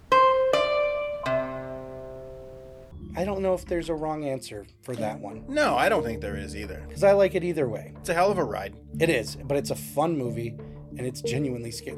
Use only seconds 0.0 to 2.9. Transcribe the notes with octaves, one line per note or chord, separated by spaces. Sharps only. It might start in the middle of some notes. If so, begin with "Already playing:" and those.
C5
D5
C3